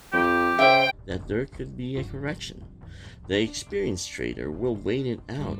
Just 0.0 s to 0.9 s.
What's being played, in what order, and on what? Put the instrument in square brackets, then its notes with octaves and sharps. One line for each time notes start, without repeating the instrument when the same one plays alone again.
[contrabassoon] F2 [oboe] G4
[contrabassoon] C#3 [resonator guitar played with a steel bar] C5 E5 [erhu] G5